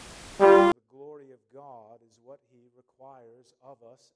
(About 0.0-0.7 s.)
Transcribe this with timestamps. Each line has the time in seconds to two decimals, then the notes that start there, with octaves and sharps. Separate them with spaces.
0.40 G3 F4